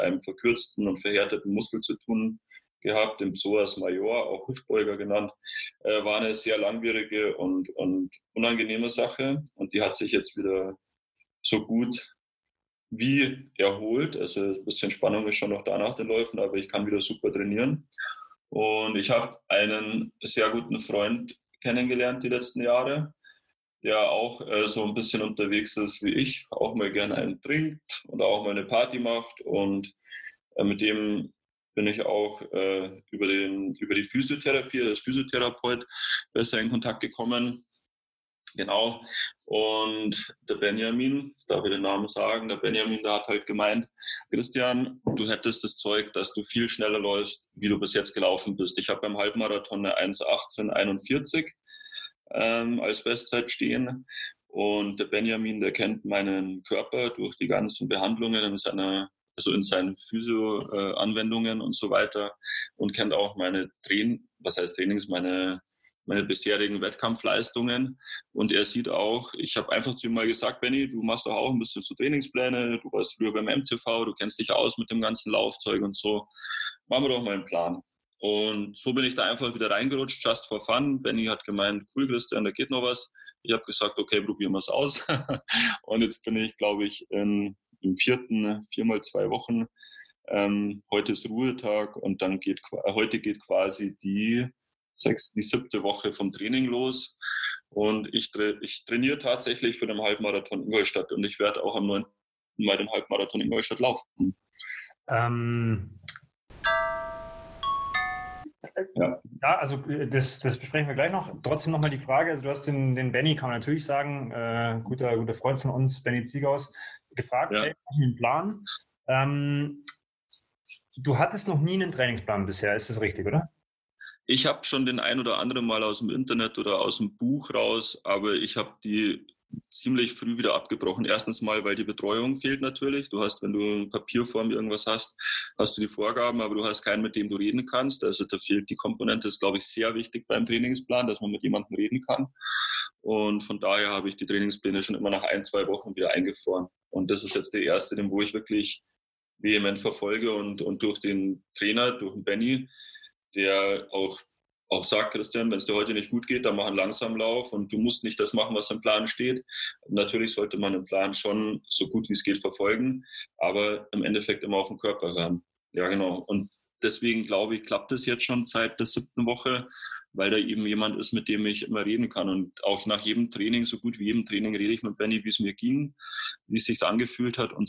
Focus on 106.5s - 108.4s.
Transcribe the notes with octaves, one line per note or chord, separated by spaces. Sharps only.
E5 A#5 D6 E6 G6 G#6
C#6
F#5 D#6 A6 C7